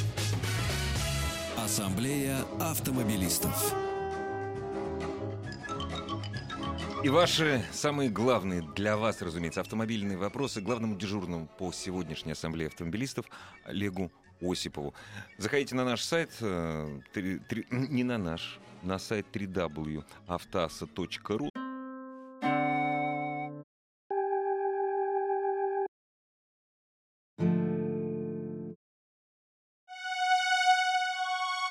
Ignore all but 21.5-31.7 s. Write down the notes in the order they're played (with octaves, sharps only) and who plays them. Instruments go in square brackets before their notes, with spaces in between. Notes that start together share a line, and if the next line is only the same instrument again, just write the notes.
[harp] C4
[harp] D3 C4 D4 [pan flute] F#5
[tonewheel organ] G4 G5 G#5
[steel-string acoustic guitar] G#2 D3 F3 G3 A3
[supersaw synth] F#5
C#6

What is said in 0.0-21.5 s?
Ассамблея автомобилистов. И ваши самые главные для вас, разумеется, автомобильные вопросы главному дежурному по сегодняшней ассамблее автомобилистов Олегу Осипову. Заходите на наш сайт, э, три- три- не на наш, на сайт www.автоаса.ру.